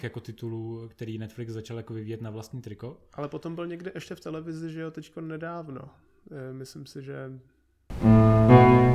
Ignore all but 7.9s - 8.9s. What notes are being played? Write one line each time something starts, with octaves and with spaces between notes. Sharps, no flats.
A2
B2